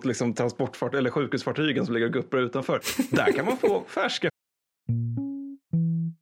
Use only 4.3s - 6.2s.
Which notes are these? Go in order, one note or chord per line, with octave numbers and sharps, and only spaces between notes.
A#2
C#4
E3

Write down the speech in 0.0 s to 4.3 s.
liksom transportfart eller sjukhusfartygen som ligger och guppar utanför. Där kan man få färska